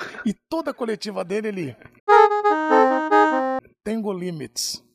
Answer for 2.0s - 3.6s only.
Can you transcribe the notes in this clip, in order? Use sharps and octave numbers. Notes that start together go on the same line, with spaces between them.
G#4 A#4
A4
G#4
G#4
D#4
C4 A4
D#4
D#4 G#4
C4